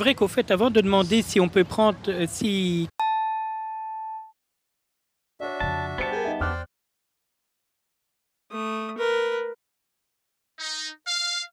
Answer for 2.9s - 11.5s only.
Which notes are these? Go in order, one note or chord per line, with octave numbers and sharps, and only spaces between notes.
A5
D4 F#4 C#5 D5 E5
F2 C#3 A5
G3 B3 G4 C5 A5 C#7
G#4 A#4 G5 G#5
D#4 E5
E2 C5 D5 G5 D6 F6 F#6
A3 D#6
A#4 B4
D#4
F5